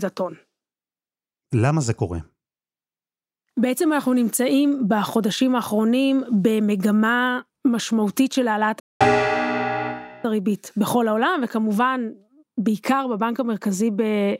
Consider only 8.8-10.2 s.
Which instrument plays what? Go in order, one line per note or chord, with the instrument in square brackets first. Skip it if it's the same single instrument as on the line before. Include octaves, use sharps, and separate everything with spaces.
[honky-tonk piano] B1 G#4 G5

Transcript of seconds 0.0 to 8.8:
הטון. למה זה קורה? בעצם אנחנו נמצאים בחודשים האחרונים במגמה משמעותית של העלאת